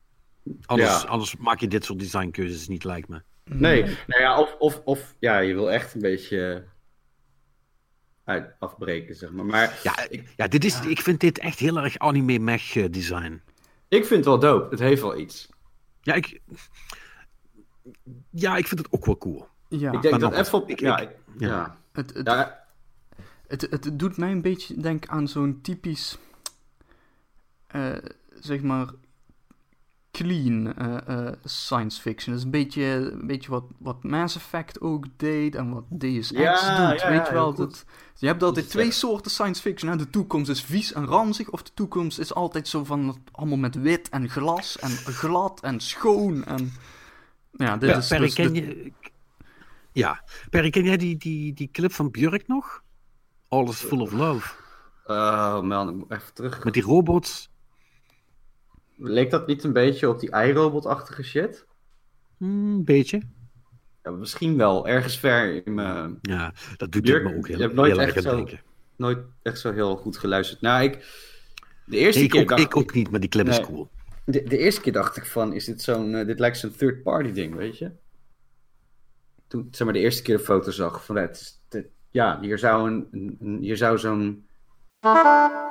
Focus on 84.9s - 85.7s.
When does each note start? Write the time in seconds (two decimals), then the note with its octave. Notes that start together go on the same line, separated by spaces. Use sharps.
85.04 A3
85.14 E4
85.24 D4